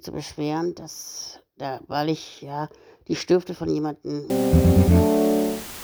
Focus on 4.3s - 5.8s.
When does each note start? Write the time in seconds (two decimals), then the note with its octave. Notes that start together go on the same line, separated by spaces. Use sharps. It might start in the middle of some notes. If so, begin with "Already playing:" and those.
Already playing: B2 G3 C4
4.53 E2
4.64 F2
4.76 F#2
4.87 F2 F#3 A3 D4